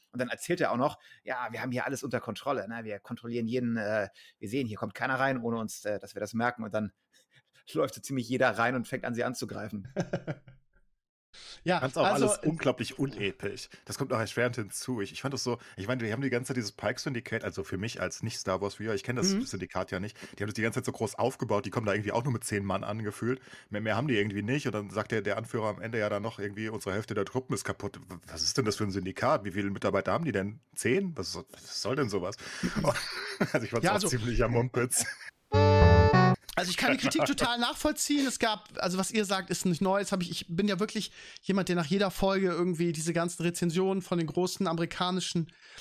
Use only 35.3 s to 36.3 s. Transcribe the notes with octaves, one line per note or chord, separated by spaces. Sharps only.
G2 D4 A4
E2
C3 F#3 F#4